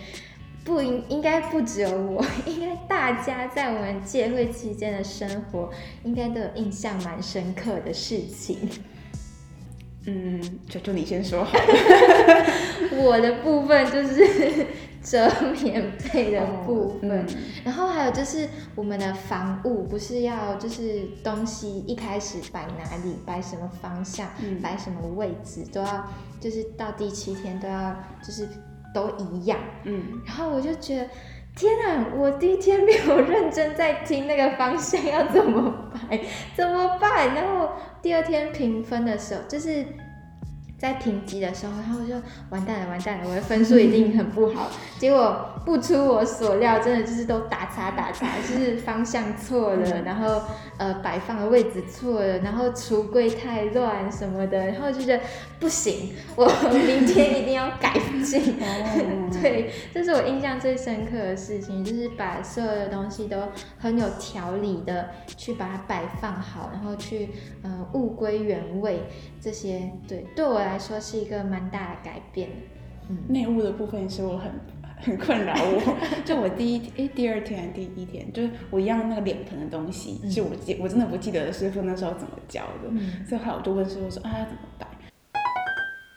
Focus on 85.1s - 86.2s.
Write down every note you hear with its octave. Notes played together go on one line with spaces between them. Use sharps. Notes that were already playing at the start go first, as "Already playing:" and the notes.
G#5
B5
F#5
G6
G6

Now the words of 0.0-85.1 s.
不应应该不只有我， 应该大家在我们戒会期间的生活，应该都有印象蛮深刻的事情。嗯，就就你先说好了。我的部分就是折棉被的部分，哦嗯、然后还有就是我们的房务不是要就是东西一开始摆哪里，摆什么方向，嗯、摆什么位置，都要就是到第七天都要就是都一样。嗯，然后我就觉得天哪，我第一天没有认真在听那个方向要怎么摆，怎么办？然后第二天评分的时候就是。在评级的时候，然后我就完蛋了，完蛋了，我的分数一定很不好。结果不出我所料，真的就是都打叉打叉， 就是方向错了，然后呃摆放的位置错了，然后橱柜太乱什么的，然后就觉得不行，我明天一定要改进。对，这是我印象最深刻的事情，就是把所有的东西都很有条理的去把它摆放好，然后去呃物归原位。这些对对我来说是一个蛮大的改变。嗯，内务的部分也是我很很困扰我。就我第一天，诶，第二天还是第一天，就是我一样那个脸盆的东西，嗯、就我记我真的不记得师傅那时候怎么教的，嗯、所以后来我就问师傅说啊怎么摆，